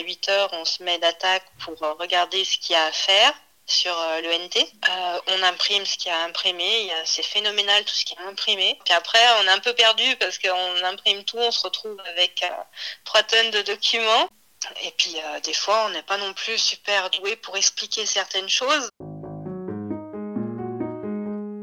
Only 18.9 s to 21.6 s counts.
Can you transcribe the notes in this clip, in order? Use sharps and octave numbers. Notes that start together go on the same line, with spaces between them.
G#1
G#1
F#3
G#2
D#4
G#3
A#2
F#4
D#4
G#3
G#3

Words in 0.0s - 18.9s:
8 heures, on se met d'attaque pour regarder ce qu'il y a à faire sur euh, le NT. Euh, on imprime ce qu'il y a à imprimer. C'est phénoménal tout ce qui est imprimé. Puis après, on est un peu perdu parce qu'on imprime tout, on se retrouve avec 3 tonnes de documents. Et puis des fois, on n'est pas non plus super doué pour expliquer certaines choses,